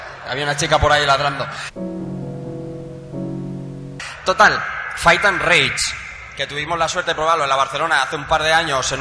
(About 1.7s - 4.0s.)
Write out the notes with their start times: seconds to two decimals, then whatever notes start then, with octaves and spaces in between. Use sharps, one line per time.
1.76 B2 F#3 E4 C#5
1.99 G#2 C#3
2.21 B2 E3
2.44 B2 E3
3.13 C#3 F#3 E4 C#5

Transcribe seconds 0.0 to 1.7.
Había una chica por ahí ladrando.